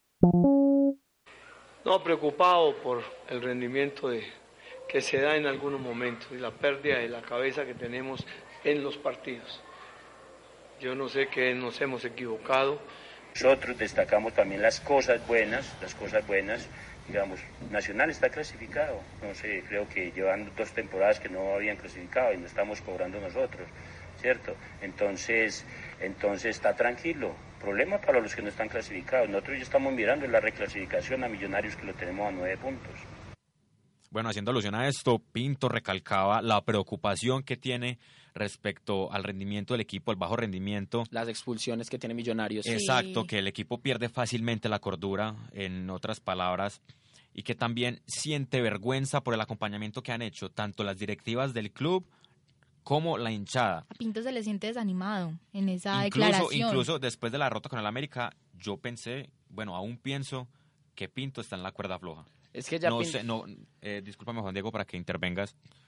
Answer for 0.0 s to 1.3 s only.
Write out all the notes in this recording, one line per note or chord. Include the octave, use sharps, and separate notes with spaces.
F3
F3
C#4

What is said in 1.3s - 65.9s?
No, preocupado por el rendimiento de, que se da en algunos momentos y la pérdida de la cabeza que tenemos en los partidos. Yo no sé qué nos hemos equivocado. Nosotros destacamos también las cosas buenas, las cosas buenas digamos, Nacional está clasificado. No sé, creo que llevan dos temporadas que no habían clasificado y no estamos cobrando nosotros, ¿cierto? Entonces, entonces está tranquilo. Problema para los que no están clasificados. Nosotros ya estamos mirando la reclasificación a Millonarios que lo tenemos a nueve puntos. Bueno, haciendo alusión a esto, Pinto recalcaba la preocupación que tiene respecto al rendimiento del equipo, el bajo rendimiento. Las expulsiones que tiene Millonarios. Exacto, que el equipo pierde fácilmente la cordura, en otras palabras, y que también siente vergüenza por el acompañamiento que han hecho tanto las directivas del club como la hinchada. A Pinto se le siente desanimado en esa incluso, declaración. Incluso después de la derrota con el América, yo pensé, bueno, aún pienso que Pinto está en la cuerda floja. Es que ya no sé, no, eh, discúlpame Juan Diego para que intervengas